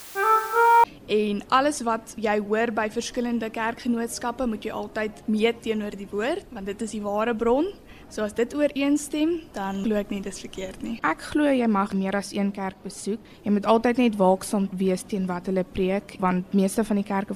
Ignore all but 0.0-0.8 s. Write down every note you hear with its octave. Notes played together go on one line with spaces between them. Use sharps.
G4
A4
A#4